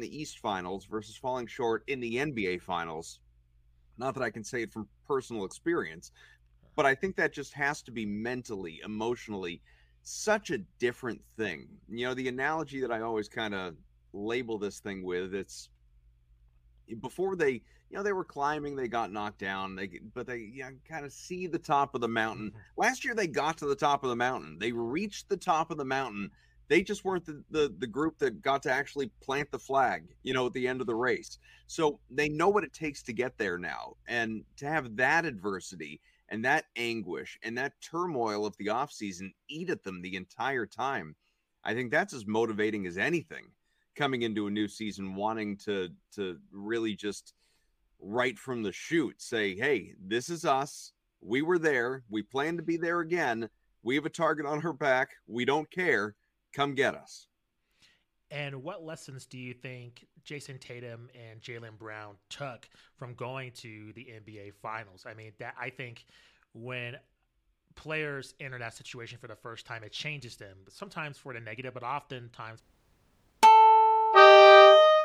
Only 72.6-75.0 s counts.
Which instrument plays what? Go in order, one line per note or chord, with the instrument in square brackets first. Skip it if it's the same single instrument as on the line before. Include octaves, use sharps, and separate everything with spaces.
[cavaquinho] A4
[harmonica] G4 G5 [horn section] D#5